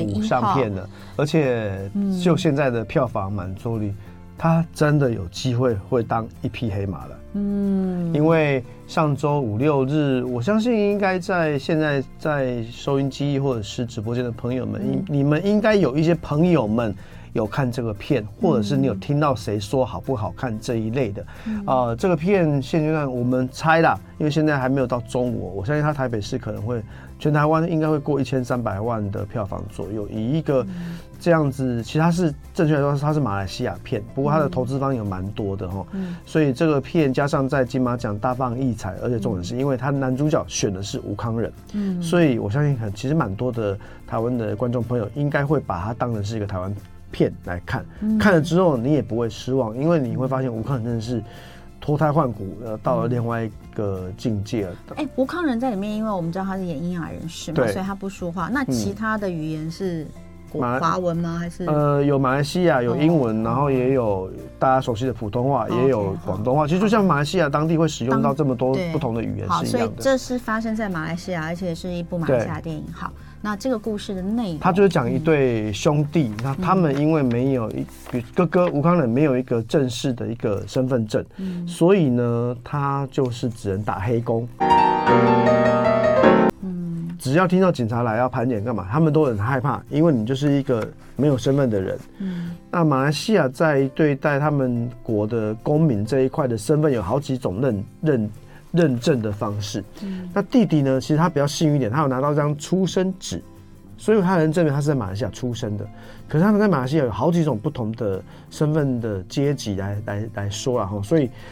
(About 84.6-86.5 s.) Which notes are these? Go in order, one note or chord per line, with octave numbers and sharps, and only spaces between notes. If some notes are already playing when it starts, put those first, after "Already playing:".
Already playing: D#3 F#3 B3 G5 A5 A#5
A#5
A5
B2 G3 A#3 A#5
A5
D#5
D#5
E5
D#5
C5
D#3 F#3 A3 C4 C#5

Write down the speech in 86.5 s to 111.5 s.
嗯，只要听到警察来要盘点干嘛，他们都很害怕，因为你就是一个没有身份的人。嗯，那马来西亚在对待他们国的公民这一块的身份有好几种认认认证的方式。嗯，那弟弟呢，其实他比较幸运一点，他有拿到一张出生纸。所以他能证明他是在马来西亚出生的，可是他们在马来西亚有好几种不同的身份的阶级来来来说了哈，所以